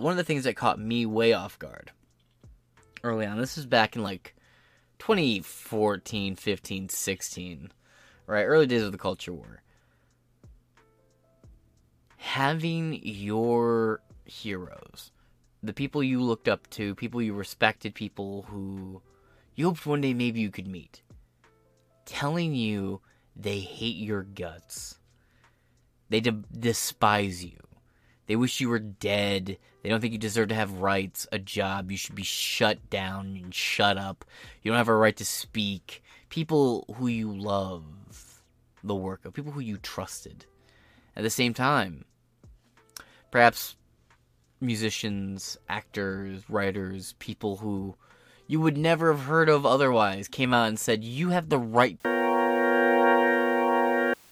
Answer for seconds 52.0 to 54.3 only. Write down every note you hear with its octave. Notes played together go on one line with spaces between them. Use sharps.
B3 F4 A#4 C#5 G5 A#5